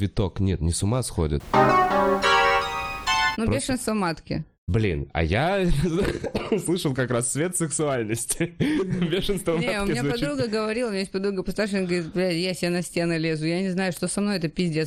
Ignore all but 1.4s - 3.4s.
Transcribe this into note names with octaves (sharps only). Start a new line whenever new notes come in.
C3 G#3 C4 D4 D#4
F#4
G3 C#4
G4 A#4 C#5 B5 E6 F6
D#6
F#5 A5 C6 A6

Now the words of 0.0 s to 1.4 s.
виток? Нет, не с ума сходят.